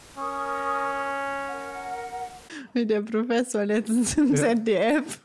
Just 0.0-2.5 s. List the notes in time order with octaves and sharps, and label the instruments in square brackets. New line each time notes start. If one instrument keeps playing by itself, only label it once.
[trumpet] C#4 [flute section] A#4 C#6 D#6
[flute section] A#4 F#5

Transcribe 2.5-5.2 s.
wie der Professor letztens im ja. ZDF.